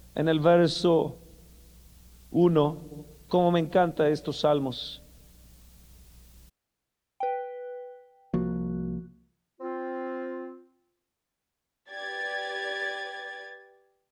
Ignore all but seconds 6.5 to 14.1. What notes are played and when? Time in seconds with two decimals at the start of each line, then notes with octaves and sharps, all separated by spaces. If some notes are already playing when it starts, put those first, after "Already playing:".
7.20 B4 G5
8.34 C2 F3 A#3 F#4
9.60 C4 F4
11.90 G4 B4 D5 G#6 A6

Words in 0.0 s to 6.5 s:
en el verso 1, como me encanta estos salmos.